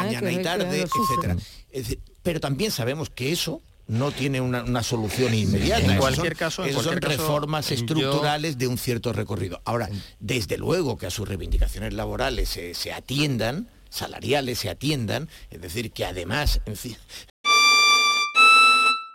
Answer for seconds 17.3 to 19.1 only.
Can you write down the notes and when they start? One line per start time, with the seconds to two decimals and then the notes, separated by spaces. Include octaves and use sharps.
17.47 D6
18.36 E6